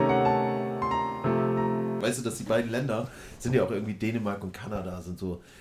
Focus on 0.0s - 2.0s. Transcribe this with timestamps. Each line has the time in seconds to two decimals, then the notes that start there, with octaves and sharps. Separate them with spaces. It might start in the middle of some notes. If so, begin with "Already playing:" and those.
Already playing: C3 D#3 A3 C#4 A#5
0.09 F#5
0.25 A5
0.82 C6
0.91 A#5
1.24 C3 F3 A3
1.57 A#5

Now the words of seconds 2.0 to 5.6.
Weißt du, dass die beiden Länder sind ja auch irgendwie Dänemark und Kanada sind so